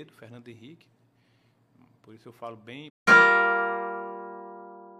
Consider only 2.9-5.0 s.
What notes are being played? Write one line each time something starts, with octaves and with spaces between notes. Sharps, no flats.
G3 A#3 F4 A#4